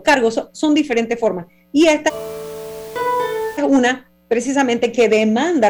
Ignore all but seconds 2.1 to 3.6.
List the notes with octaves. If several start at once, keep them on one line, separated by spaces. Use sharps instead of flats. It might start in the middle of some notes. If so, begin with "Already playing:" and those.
Already playing: E2 D3 A3 D5
B4
A4